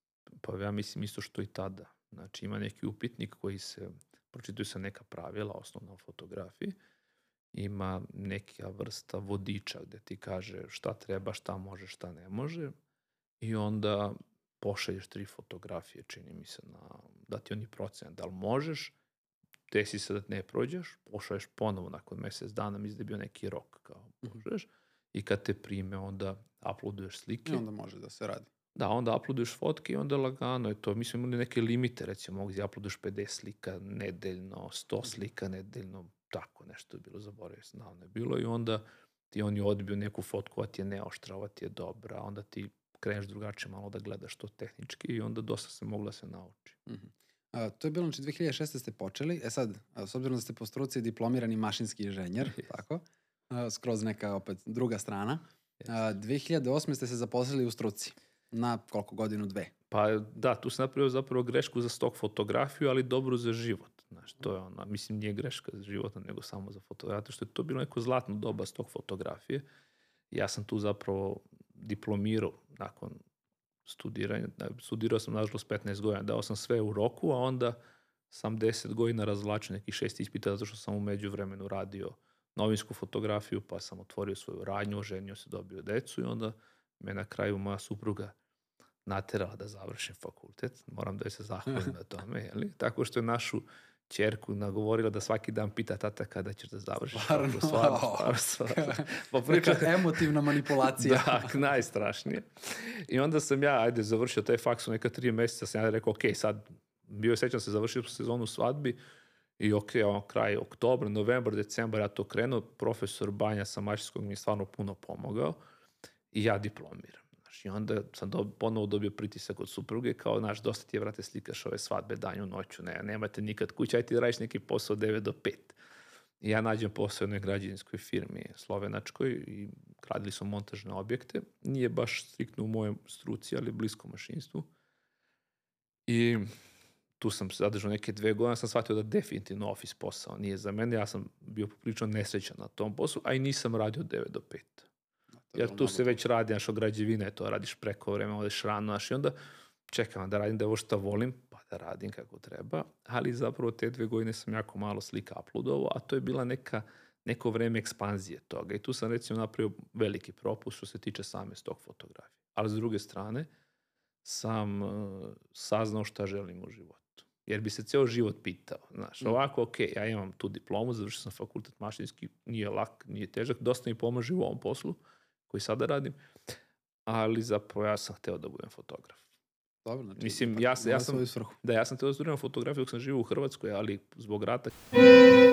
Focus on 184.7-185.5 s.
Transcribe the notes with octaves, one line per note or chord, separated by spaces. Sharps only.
C4 B4